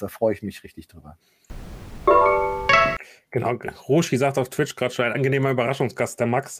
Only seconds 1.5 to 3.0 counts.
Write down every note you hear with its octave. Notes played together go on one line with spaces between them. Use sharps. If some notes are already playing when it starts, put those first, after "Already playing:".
G4 B4 D5 E5 B5
A5 D6 C#7
C#5 E5 A#6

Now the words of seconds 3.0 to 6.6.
Genau, Roshi sagt auf Twitch gerade schon ein angenehmer Überraschungsgast, der Max.